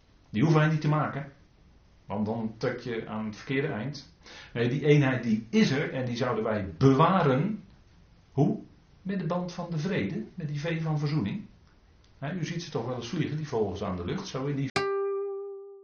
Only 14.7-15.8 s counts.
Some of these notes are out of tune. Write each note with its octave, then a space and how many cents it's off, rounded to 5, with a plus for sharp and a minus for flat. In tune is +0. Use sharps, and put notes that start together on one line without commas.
G4 +15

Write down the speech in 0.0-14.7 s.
Die hoeven wij niet te maken. Want dan trek je aan het verkeerde eind. Nee, die eenheid die is er en die zouden wij bewaren. Hoe? Met de band van de vrede, met die V van verzoening. U ziet ze toch wel eens vliegen, die vogels aan de lucht, zo in die